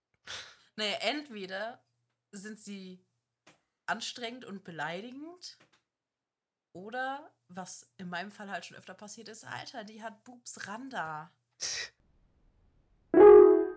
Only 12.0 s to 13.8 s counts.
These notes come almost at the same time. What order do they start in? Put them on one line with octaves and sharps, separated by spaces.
E4 F#4 G#4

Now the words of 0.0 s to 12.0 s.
Naja, entweder sind sie anstrengend und beleidigend oder, was in meinem Fall halt schon öfter passiert ist, Alter, die hat Boobs Randa.